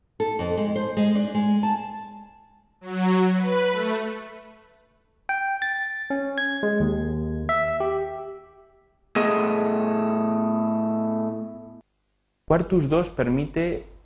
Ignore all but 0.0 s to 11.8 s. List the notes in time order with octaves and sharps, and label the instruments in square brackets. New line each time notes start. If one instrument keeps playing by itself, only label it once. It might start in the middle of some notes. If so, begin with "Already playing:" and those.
[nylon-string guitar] A4
F2
G#3
C5
G#3
D4
G#3
A5
[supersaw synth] F#3
B4
A3
[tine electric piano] G5
A6
C#4
G#6
G#3
D#2
E5
G4
[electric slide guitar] A2 A3 B3 G#4 D#5